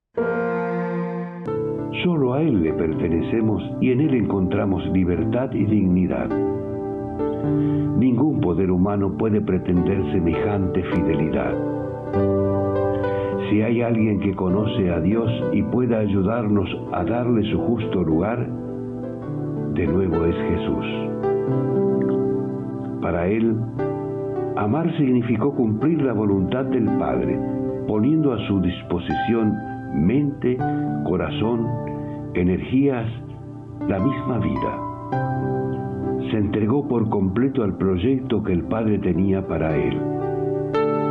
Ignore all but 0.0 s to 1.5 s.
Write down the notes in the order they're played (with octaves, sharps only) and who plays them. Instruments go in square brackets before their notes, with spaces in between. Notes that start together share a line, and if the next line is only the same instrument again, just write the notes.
[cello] F3 [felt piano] A#3